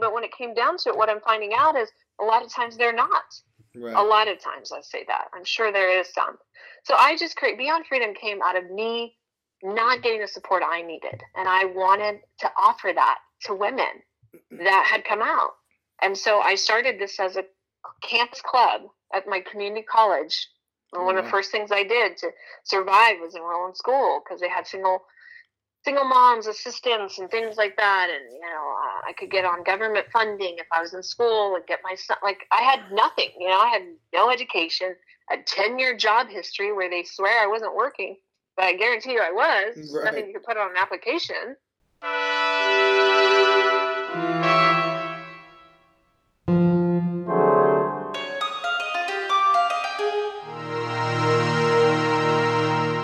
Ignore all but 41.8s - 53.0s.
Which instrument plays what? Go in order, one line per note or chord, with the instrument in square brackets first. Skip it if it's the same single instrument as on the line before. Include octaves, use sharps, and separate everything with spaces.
[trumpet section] D4 B4 E5
[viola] G4
E3 F4
[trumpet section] G4 C#5 E5
[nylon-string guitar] F3
[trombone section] C2 D3 F#3 A3 G#4 C5
[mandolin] C#5
D#6
F5
D#5
F4
G4
D6
F5
D#5
G5
G#4
[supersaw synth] A#2 D#3 A#4 A#5 C6 E6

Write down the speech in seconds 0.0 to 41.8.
But when it came down to it, what I'm finding out is a lot of times they're not. Right. A lot of times I say that. I'm sure there is some. So I just create Beyond Freedom came out of me not getting the support I needed. And I wanted to offer that to women that had come out. And so I started this as a campus club at my community college. And one of the first things I did to survive was enroll in school because they had single single moms assistants and things like that and you know uh, i could get on government funding if i was in school and get my son like i had nothing you know i had no education a 10 year job history where they swear i wasn't working but i guarantee you i was. Right. nothing you could put on an application